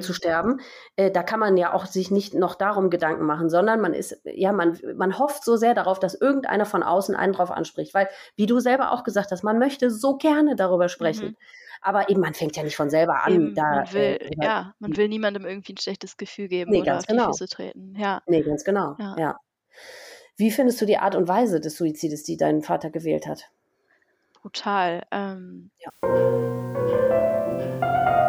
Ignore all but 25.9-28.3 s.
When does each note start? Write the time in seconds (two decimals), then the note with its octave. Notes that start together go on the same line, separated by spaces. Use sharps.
26.03 B2 F#3 A#4 C5
26.75 A2 F#3 B4 C#5
26.93 C5 D5
27.11 D5 E5
27.47 C3 F3
27.82 F5
27.95 F#5
28.06 D#5 F5